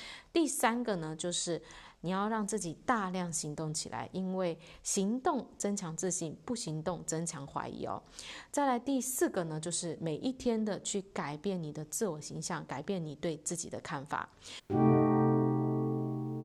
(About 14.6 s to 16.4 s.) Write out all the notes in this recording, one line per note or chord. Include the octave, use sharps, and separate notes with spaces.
C3 A3 D#4 F#4 G4